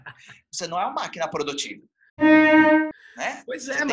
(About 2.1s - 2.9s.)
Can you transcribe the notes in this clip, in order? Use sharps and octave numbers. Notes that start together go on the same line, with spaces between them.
D#4